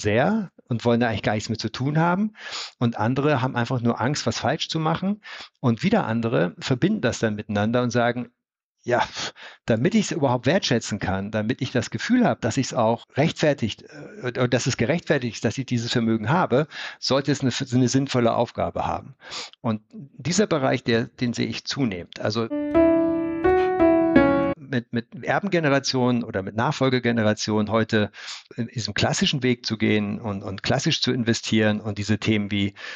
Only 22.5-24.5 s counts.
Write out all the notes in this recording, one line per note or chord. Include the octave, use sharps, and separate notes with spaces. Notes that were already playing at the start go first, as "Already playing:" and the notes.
Already playing: D4
E4
F#4
E4
C#4